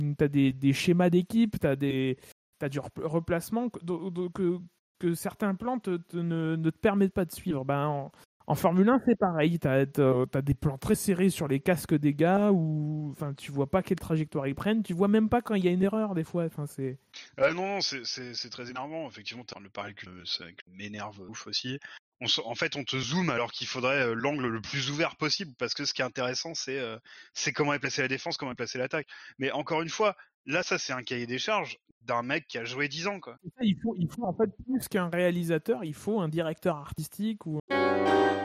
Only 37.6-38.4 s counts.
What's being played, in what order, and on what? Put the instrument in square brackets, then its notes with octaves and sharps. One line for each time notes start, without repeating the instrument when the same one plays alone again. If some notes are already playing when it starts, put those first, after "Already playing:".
[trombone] G2 [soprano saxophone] C#4 [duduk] F#4
[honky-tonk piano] C#4 D#4 G4 [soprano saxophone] G5